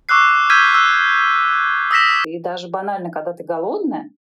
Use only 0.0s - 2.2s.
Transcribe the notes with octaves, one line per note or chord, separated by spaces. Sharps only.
C#6 D6 E6 F#6 C7
E6 F6 G6 G#6 B6 D#7
E6 F#6
D#6 E6 A#6 B6 E7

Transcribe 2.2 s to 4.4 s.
И даже банально, когда ты голодная